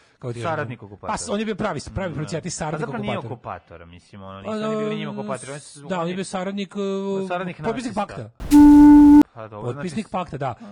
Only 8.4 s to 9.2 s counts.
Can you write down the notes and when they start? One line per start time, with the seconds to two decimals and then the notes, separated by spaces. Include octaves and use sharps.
8.52 D4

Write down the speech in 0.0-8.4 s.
kao ti kažem, Saradnik okupatora. Pa on je bio pravi pravi procijati A saradnik zapravo nije okupatora. okupatora, mislim, ono, nisu oni bili njima okupatori. Da, on je bio saradnik, uh, Saradnik potpisnik pakta.